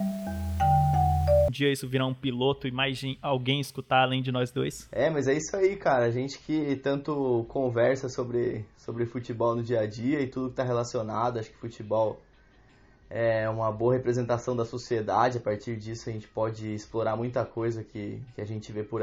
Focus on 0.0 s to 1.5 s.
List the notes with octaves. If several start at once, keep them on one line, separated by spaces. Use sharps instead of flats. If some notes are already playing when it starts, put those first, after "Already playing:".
Already playing: G3 E5
E2
D3 G5
E2 F#5
D5